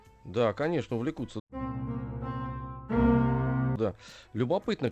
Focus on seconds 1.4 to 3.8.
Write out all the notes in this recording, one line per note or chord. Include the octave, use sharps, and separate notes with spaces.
C2 A#2 C4
A#3
C4
C2 C3 A#3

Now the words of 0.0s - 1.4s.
Да, конечно, увлекутся,